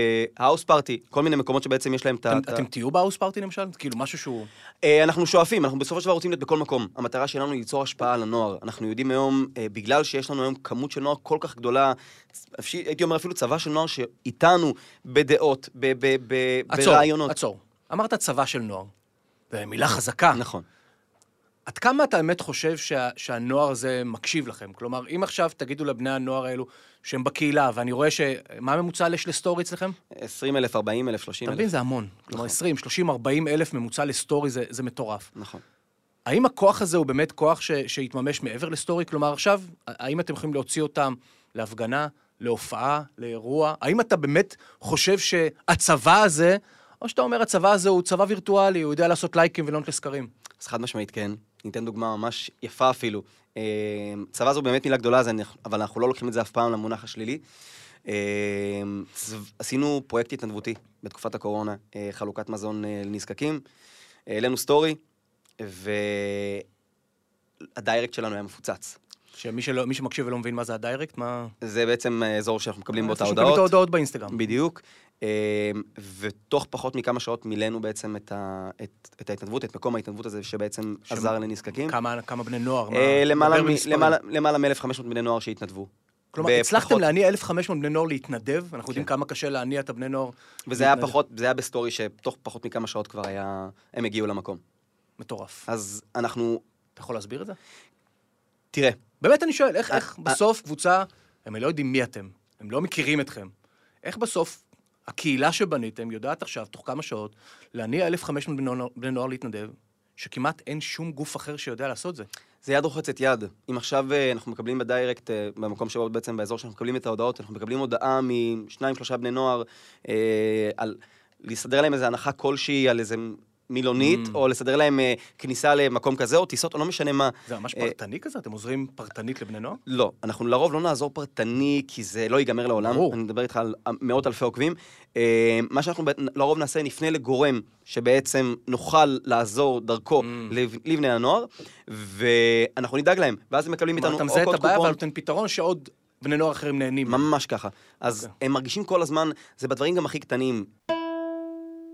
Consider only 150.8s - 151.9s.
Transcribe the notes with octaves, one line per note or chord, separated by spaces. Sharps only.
E4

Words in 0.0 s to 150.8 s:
Houseparty, כל מיני מקומות שבעצם יש להם את ה... אתם, תהיו ב Houseparty למשל? כאילו משהו שהוא... אה, אנחנו שואפים, אנחנו בסופו של דבר רוצים להיות בכל מקום. המטרה שלנו היא ליצור השפעה על הנוער. אנחנו יודעים היום, אה, בגלל שיש לנו היום כמות של נוער כל כך גדולה, אפשר- הייתי אומר אפילו צבא של נוער שאיתנו בדעות, ב- ב- ב- עצור, ברעיונות. עצור. אמרת צבא של נוער. זו מילה חזקה. נכון. עד כמה אתה באמת חושב שה, שהנוער הזה מקשיב לכם? כלומר, אם עכשיו תגידו לבני הנוער האלו שהם בקהילה, ואני רואה ש... מה הממוצע לסטורי אצלכם? 20 אלף, 40 אלף, 30 אתה אלף. מבין? זה המון. כלומר, נכון. 20, 30, 40 אלף ממוצע לסטורי זה, זה מטורף. נכון. האם הכוח הזה הוא באמת כוח ש, שיתממש מעבר לסטורי? כלומר, עכשיו, האם אתם יכולים להוציא אותם להפגנה, להופעה, לאירוע? האם אתה באמת חושב שהצבא הזה, או שאתה אומר הצבא הזה הוא צבא וירטואלי, הוא יודע לעשות לייקים ולא נותן סקרים? אז חד משמעית כן. ניתן דוגמה ממש יפה אפילו. אה, צבא זו באמת מילה גדולה, אבל אנחנו לא לוקחים את זה אף פעם למונח השלילי. אה, עשינו פרויקט התנדבותי בתקופת הקורונה, אה, חלוקת מזון לנזקקים. העלינו סטורי, וה direct שלנו היה מפוצץ. שמי שלא, שמקשיב ולא מבין מה זה ה direct, מה... זה בעצם האזור שאנחנו מקבלים בו את ההודעות. את ההודעות באינסטגרם. בדיוק. אה, ותוך פחות מכמה שעות מילאנו בעצם את, ה, את, את ההתנדבות, את מקום ההתנדבות הזה שבעצם שם- עזר לנזקקים. כמה, כמה בני נוער? מה? אה, למעלה דבר מ-. למעלה- למעלה מ-1,500 בני נוער שהתנדבו. כלומר, בפחות- הצלחתם להניע 1,500 בני נוער להתנדב, אנחנו יודעים כן. כמה קשה להניע את הבני נוער. וזה היה להתנדב. פחות, זה היה בסטורי שתוך פחות מכמה שעות כבר היה, הם הגיעו למקום. מטורף. אז אנחנו, אתה יכול להסביר את זה? תראה, באמת אני שואל, איך, איך אה, בסוף קבוצה, הם לא יודעים מי אתם, הם לא מכירים אתכם. איך בסוף הקהילה שבניתם יודעת עכשיו, תוך כמה שעות, להניע 1,500 בני נוער- להתנדב, שכמעט אין שום גוף אחר שיודע לעשות זה. זה יד רוחצת יד. אם עכשיו אה, אנחנו מקבלים בדיירקט, אה, במקום שבו בעצם באזור שאנחנו מקבלים את ההודעות, אנחנו מקבלים הודעה משניים, שלושה בני נוער, אה, על לסדר להם איזה הנחה כלשהי על איזה מילונית, Mm. או לסדר להם אה, כניסה למקום כזה, או טיסות, או לא משנה מה. זה ממש אה, פרטני כזה? אתם עוזרים פרטנית לבני נוער? לא, אנחנו לרוב לא נעזור פרטני, כי זה לא ייגמר לעולם. ברור. אני מדבר איתך על מאות אלפי עוקבים. אה, מה שאנחנו לרוב נעשה, נפנה לגורם שבעצם נוכל לעזור דרכו Mm. לב- לבני הנוער, ואנחנו נדאג להם, ואז הם מקבלים איתנו אתה מזהה את הבעיה. ואתה נותן פתרון שעוד בני נוער אחרים נהנים. ממש ככה. אז אוקיי. הם מרגישים כל הזמן, זה בדברים גם הכי קטנים.